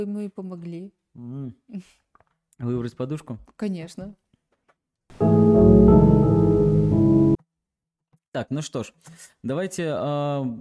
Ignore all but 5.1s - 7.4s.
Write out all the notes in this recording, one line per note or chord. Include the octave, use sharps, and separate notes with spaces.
G#2 E3 A3 G#4
B1 A2 F#3 A3
F#2 C#3 E3 G#3 D#4 A4
G#1 G#2 E3 G#4
G#1 G#2 D#3
F#2 C#3 G#3 C#4 E4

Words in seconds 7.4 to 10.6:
Так, ну что ж, давайте а,